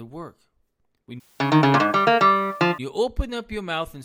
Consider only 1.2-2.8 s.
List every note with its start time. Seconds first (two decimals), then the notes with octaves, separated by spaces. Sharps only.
1.40 C#3
1.52 D#3
1.63 C#3
1.74 A#2
1.80 G#2
1.94 G3
2.07 A#3
2.21 G3
2.61 F3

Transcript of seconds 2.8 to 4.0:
you open up your mouth and